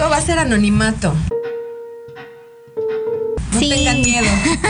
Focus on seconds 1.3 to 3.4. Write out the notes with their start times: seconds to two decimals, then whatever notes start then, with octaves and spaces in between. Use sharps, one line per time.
1.31 A#4
2.77 A4
3.07 A#4
3.13 A4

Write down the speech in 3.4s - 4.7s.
No Sí. tengan miedo.